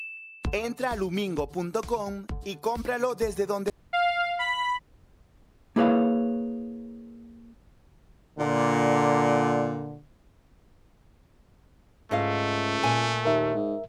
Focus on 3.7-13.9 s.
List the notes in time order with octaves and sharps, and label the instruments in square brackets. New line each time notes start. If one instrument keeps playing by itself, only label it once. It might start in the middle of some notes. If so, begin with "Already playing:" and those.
[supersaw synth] F5
B5
[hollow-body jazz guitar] A#3 E4 G#4 B4 C#5 F5
[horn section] A#2 D3
[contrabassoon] C#2 [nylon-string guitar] G#2 D#5 F5 [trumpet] A3
[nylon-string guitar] A#2 G#5
[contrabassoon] D#2 [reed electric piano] A#4 E5
[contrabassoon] G#2